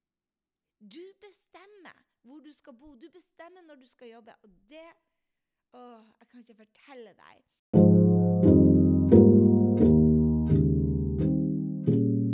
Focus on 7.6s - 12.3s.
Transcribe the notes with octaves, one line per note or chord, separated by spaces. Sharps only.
G#2 F3 G#3
F2 D#3 G3
G#2 G3 A#3 F4 A#4
D#2 D#3 A#3
D#2 C#3 G#3
D#3 G3 C4
A#2 G3 C#4 G#4